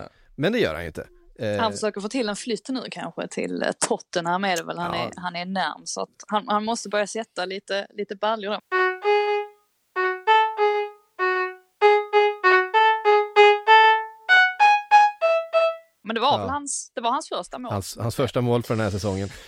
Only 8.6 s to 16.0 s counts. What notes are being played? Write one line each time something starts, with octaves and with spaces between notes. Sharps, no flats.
F#4
G#4
F#4
A4
G#4
F#4
G#4
G#4
F#4
A4
G#4
G#4
A4
F#5
G#5
G#5
E5
E5